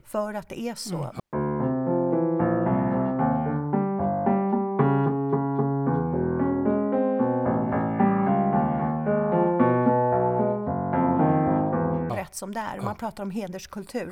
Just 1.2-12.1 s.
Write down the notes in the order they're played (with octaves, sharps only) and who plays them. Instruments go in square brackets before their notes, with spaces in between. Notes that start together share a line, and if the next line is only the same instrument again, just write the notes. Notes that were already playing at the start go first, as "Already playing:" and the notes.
[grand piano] D2
C3
F3
E3
A#1
C2
C3
D#2
D3
G3
G1
G3
G3
C#3
C#3
C#3
C#3
E2
E1
C#4
G#3
C4
B2
A1
A1
G3
C#2
D#2
D#2
G#3
F3
B2
B2
B1
G#3
F#1
F2
D#3
G#1
E2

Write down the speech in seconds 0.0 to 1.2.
För att det är så Mm.